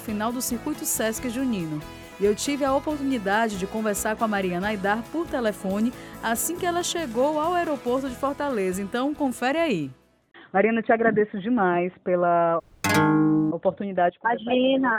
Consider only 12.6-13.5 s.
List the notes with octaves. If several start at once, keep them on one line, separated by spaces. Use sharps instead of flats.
G2
G#3
D#3